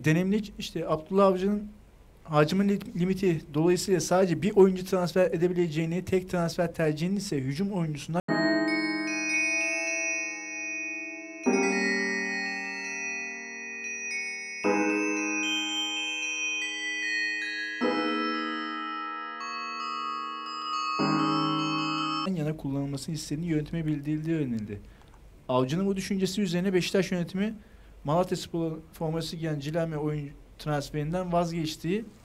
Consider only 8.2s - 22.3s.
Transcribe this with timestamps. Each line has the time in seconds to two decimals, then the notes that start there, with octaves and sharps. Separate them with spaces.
8.28 E3 G#3 D#4 A#6
8.68 C#7
9.07 D#7
9.29 C#7
9.34 D#7
9.61 E7
9.87 D#7
11.44 G3 A#3 C#4 G4 D#7
11.53 C#7
11.63 B6
11.72 A#6
11.99 A#6
12.25 A#6
12.46 E7
12.65 E7
12.84 D#7
13.84 D#7
14.11 C#7
14.64 G#3 D#4 G#4 B4 E7
14.90 E7
15.17 D#7
15.43 G7
15.69 G7
15.97 E7
16.22 D#7
16.62 B6
17.03 A#6
17.42 G#6
17.81 A#3 D#4 G#4 B4 E6
18.08 E6
18.34 D#6
19.41 C#6
19.80 D#6
20.46 D#6
20.62 D#6
20.73 C#6
20.99 D#3 G#3 C#4 D#6
21.19 E6
21.59 C#6
21.78 D#6
21.98 E6